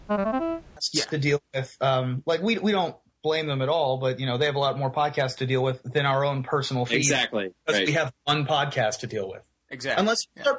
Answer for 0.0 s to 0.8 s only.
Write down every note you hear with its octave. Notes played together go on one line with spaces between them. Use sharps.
G#3
G3
A3
C4
E4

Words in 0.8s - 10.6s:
Yeah. to deal with. Um, like we we don't blame them at all, but you know they have a lot more podcasts to deal with than our own personal feed. Exactly. Because Right. we have one podcast to deal with. Exactly. Unless you start